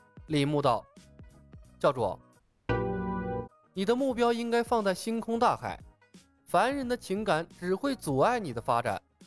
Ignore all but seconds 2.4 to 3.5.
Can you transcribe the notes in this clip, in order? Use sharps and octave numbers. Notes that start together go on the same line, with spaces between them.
A#1 F#2 A#2 G4 B4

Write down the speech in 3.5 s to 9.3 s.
你的目标应该放在星空大海，凡人的情感只会阻碍你的发展。